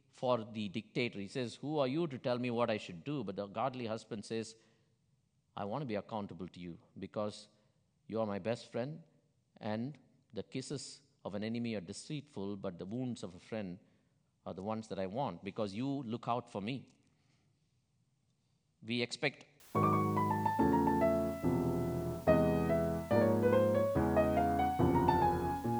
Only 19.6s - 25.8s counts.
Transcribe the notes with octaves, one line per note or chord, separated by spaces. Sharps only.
G#2 D#3 F#3 C#6
D6
C#6
B5
A5
A5
E2 C#3 F3 A3 C#4 A5
A#5
A5
E5
E1 E2 C3 F3
E2 C3 E3 G#3 D#5
E5
G#2 F3 A#3 D5
C#5
B4
C5
C#5
E2 C#3 E3 G#3 C#4
D#5
F5
F#5
F#1 E2 C3 F3
A#5
A5
G#5
A#2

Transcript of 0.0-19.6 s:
for the dictator. He says, Who are you to tell me what I should do? But the godly husband says, I want to be accountable to you because you are my best friend, and the kisses of an enemy are deceitful, but the wounds of a friend are the ones that I want because you look out for me. We expect